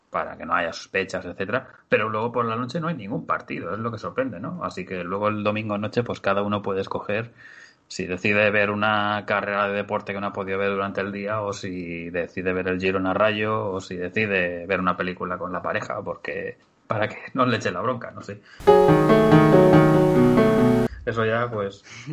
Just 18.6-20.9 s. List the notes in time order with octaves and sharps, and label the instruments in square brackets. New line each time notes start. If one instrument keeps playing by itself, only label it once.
[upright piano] F#3 G#4
D#3
A3
D#3
F#3
D#3
F#3
B2
A3
B2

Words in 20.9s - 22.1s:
Eso ya, pues,